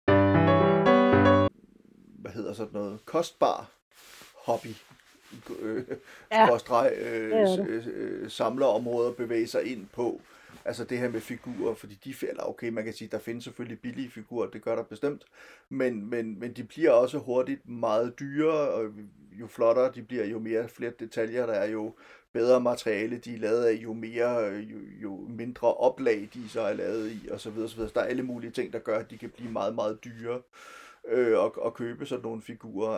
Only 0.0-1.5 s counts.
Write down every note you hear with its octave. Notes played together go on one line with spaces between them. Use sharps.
G2 D5
E3
C#5
G3
B3 C#5
G2
C#5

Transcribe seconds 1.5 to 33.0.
hvad hedder sådan noget, kostbar hobby, øh, ja. øh, øh, øh, samlerområder bevæge sig ind på. Altså det her med figurer, fordi de eller okay, man kan sige, der findes selvfølgelig billige figurer, det gør der bestemt, men, men, men de bliver også hurtigt meget dyre, og jo flottere de bliver, jo mere flere detaljer der er, jo bedre materiale de er lavet af, jo mere, jo, jo mindre oplag de så er lavet i, og så videre, så videre. Der er alle mulige ting, der gør, at de kan blive meget, meget dyre øh, og, og købe sådan nogle figurer.